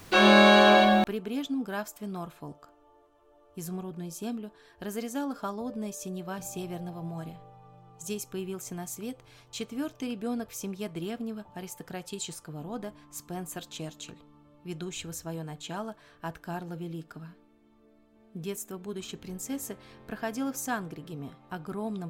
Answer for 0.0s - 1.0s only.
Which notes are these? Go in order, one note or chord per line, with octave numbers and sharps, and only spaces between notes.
G#3 E4 F#4 C#5 D5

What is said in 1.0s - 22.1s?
прибрежном графстве Норфолк. Изумрудную землю разрезала холодная синева Северного моря. Здесь появился на свет четвертый ребенок в семье древнего аристократического рода Спенсер Черчилль, ведущего свое начало от Карла Великого. Детство будущей принцессы проходило в Сангригеме, огромном